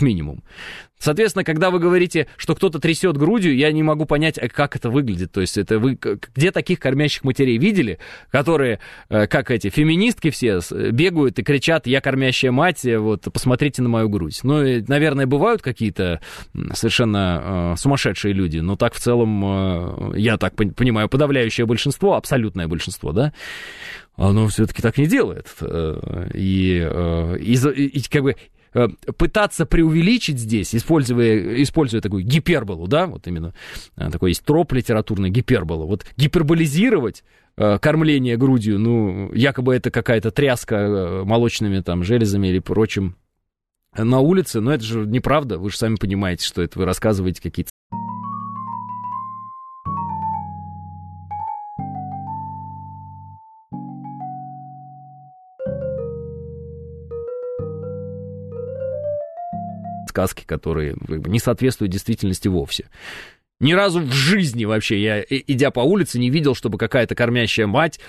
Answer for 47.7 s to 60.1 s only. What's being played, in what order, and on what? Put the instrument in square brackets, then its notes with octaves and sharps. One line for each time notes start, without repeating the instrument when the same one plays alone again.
[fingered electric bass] A2 F#3 A3 [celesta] A#5
[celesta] B5
C#6
D6
C#6
C6
A#5
B5
B5
B5
C6
[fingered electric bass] F#2 D#3 G3 [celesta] C#6
[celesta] A#5
A5
A5
G#5
G#5
A5
G#5
[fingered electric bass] G2 D3 G3 C4 [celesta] G5
[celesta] F#5
G5
A5
[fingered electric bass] C#3 F#3 B3 D4 [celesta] G#5
[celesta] G5
G#5
F#5
C5
[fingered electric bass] E2 C3 D#3 G3 [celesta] C#5
[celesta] C5
A#4
A#4
B4
B4
[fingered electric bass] G2 D#3 G3 [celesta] A#4
[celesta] B4
A#4
B4
C5
C#5
C5
D5
D5
E5
F5
[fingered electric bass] G#2 F3 G#3 [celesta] F5
[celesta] E5
F5